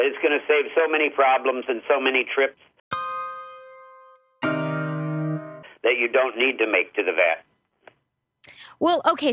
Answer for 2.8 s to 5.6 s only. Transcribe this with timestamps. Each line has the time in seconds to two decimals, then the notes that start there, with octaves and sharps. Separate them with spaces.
2.93 C5 C6 D#6
4.43 C3 D#3 D#4 D5 A#5 F6